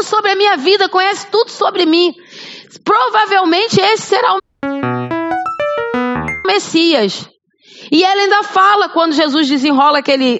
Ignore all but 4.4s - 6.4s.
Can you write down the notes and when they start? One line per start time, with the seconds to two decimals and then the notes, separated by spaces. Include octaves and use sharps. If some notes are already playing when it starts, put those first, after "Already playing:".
4.63 C#4
4.83 B2
5.11 E4
5.31 F#5
5.46 E6
5.60 D5
5.78 A#4
5.94 B3
6.15 D#2
6.28 C7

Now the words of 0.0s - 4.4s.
sobre a minha vida, conhece tudo sobre mim. Provavelmente esse será o